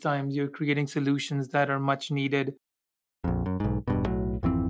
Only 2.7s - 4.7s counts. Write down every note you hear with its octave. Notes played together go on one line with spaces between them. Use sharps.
A#1 F2
F#2
B1 G#2
E1 G2 B2
B1 A2 F#3
G#1 F2 E3 C4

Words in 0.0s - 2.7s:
times, you're creating solutions that are much needed.